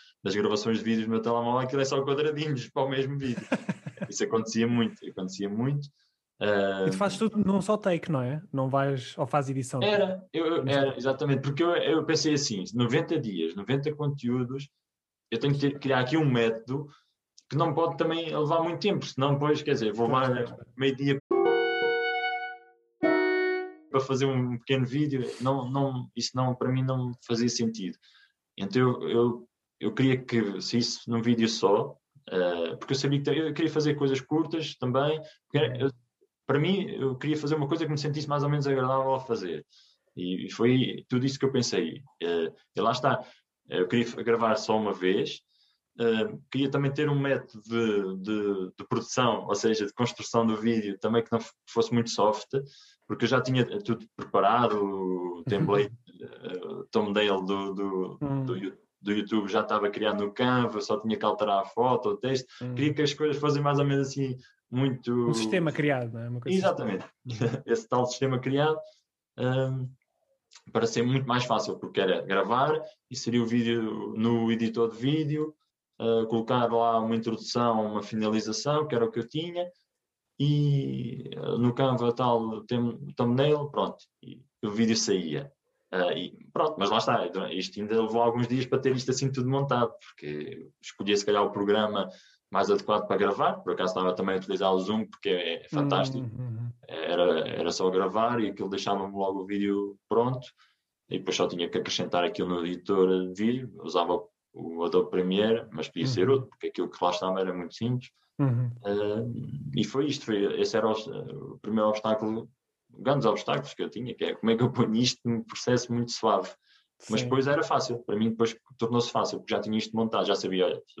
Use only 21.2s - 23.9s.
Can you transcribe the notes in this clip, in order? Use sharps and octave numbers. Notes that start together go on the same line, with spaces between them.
F4 G4 C#6
A#4 F#5
A#4
D#4 F#4 E5